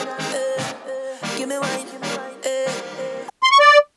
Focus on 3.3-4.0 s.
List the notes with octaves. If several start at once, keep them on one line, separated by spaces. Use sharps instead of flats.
C6
C#6
D5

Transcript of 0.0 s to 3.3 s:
eh, give me wine, eh.